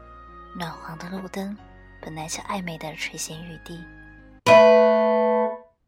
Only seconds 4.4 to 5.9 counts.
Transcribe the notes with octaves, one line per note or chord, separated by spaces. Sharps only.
A3 B4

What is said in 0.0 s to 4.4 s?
暖黄的路灯，本来就暧昧的垂涎欲滴，